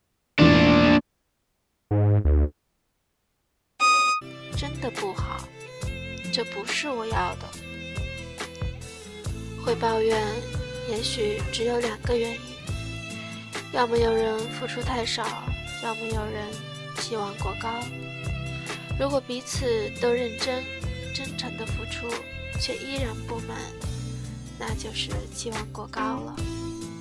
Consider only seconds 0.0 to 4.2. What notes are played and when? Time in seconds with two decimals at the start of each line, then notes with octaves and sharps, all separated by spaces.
0.39 E1 A1 A#2 D4
1.91 G#2
2.25 D2
3.79 D#6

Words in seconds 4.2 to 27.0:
真的不好，这不是我要的。会抱怨，也许只有两个原因：要么有人付出太少，要么有人期望过高。如果彼此都认真、真诚的付出，却依然不满，那就是期望过高了。